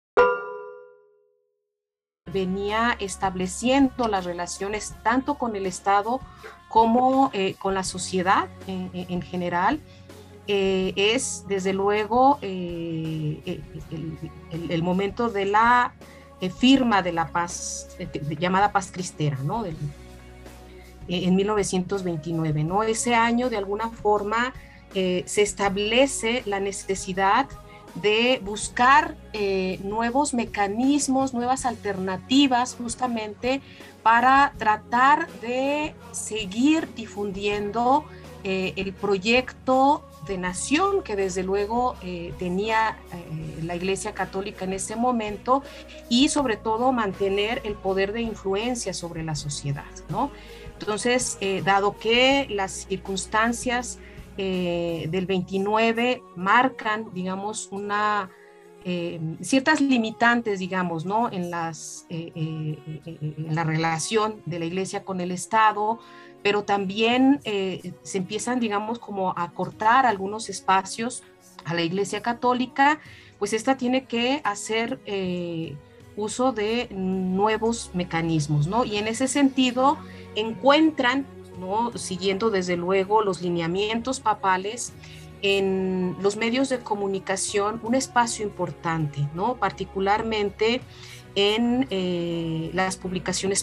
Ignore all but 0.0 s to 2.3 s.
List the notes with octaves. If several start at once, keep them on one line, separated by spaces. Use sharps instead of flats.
G#4 B4 B5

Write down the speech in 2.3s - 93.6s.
venía estableciendo las relaciones tanto con el Estado como eh, con la sociedad en, general. Eh, es desde luego el, momento de la firma de la paz, llamada paz cristera, ¿no? en 1929, ¿no? Ese año de alguna forma se establece la necesidad de buscar eh, nuevos mecanismos, nuevas alternativas justamente para tratar de seguir difundiendo eh, el proyecto de nación que desde luego eh, tenía la Iglesia Católica en ese momento y sobre todo mantener el poder de influencia sobre la sociedad. ¿no? Entonces, dado que las circunstancias eh, del 29 marcan, digamos, una, eh, ciertas limitantes, digamos, ¿no? En, las, eh, en la relación de la iglesia con el Estado, pero también se empiezan, digamos, como a cortar algunos espacios a la iglesia católica, pues esta tiene que hacer uso de nuevos mecanismos, ¿no? Y en ese sentido encuentran siguiendo desde luego los lineamientos papales, en los medios de comunicación un espacio importante, ¿no? particularmente en eh, las publicaciones